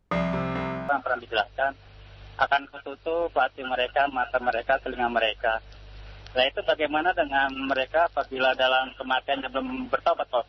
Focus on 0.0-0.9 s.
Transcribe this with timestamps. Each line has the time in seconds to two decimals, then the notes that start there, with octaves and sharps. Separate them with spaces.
0.11 C2 F3
0.33 C3
0.55 C2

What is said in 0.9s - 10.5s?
kan pernah dijelaskan akan ketutup hati mereka, mata mereka, telinga mereka. Nah itu bagaimana dengan mereka apabila dalam kematian yang belum bertobat Pak